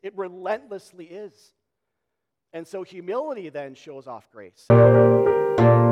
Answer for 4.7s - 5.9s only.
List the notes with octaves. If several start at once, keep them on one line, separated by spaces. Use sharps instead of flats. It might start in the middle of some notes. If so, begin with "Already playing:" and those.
Already playing: A#2 G4 A#4
C5
G4 A#4
G4 A#4
A#2 F4 A4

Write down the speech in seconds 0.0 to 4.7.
It relentlessly is. And so humility then shows off grace.